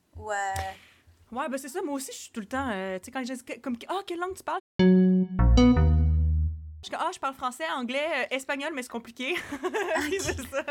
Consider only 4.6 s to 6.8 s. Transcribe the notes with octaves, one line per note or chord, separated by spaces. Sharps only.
F#3
A#1
B3
D#2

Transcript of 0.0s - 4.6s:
Ou, euh, Ouais, ben c'est ça. Moi aussi, je suis tout le temps. euh, tu sais, quand les gens disent que- comme Ah, quelle langue tu parles?